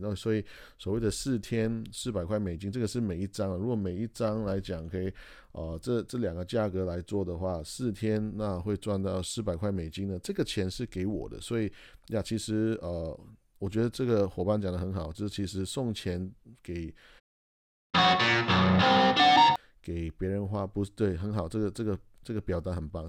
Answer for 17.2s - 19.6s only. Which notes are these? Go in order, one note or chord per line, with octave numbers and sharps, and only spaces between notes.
F2 F#4
A#2
B1 F#2
C2 C4
D4 F#5
D2 A#5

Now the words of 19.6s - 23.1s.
给别人花不对很好，这个这个这个表达很棒。